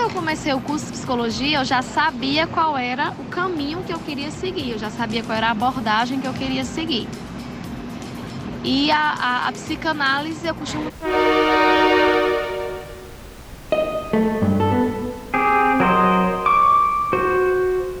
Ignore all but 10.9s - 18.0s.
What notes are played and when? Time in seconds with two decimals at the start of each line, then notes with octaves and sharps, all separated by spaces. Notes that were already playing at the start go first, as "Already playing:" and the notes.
11.03 D#4 F#4 A#4 D5
13.72 D#5
14.13 A3
14.42 G2
14.60 A4
14.72 B3
15.34 C4 G4 G#4
15.80 F#3 A#4 C5 D#5
16.46 C#6 D6
17.13 F#4 C5